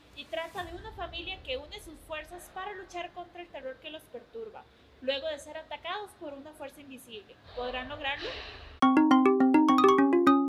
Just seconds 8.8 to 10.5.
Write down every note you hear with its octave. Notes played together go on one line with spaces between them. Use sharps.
C4 C#6
D#4
C4 C6
G4
C4
D#4
C4 C#6
D#6
G4 C#6
C#4
F4
C#4 D#6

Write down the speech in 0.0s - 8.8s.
y trata de una familia que une sus fuerzas para luchar contra el terror que los perturba luego de ser atacados por una fuerza invisible. ¿Podrán lograrlo?